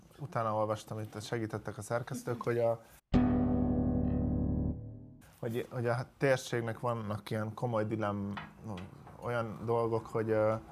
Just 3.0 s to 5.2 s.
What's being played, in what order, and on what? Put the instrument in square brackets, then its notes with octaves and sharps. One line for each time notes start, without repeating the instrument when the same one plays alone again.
[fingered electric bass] D1 G2 B3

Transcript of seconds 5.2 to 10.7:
hogy, hogy a térségnek vannak ilyen komoly dilemm, olyan dolgok, hogy ö,